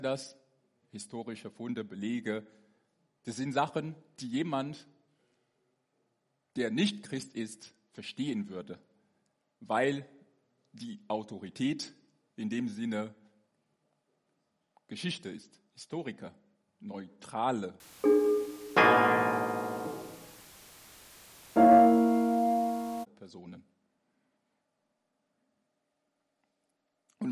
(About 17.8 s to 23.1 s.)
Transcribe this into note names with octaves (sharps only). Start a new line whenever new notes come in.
D4 G#4
A1 G#2 B2 A#3 D4 G#5
A#3 E4 C#5 F5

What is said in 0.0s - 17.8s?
das? Historische Funde, Belege. Das sind Sachen, die jemand, der nicht Christ ist, verstehen würde, weil die Autorität in dem Sinne Geschichte ist, Historiker, neutrale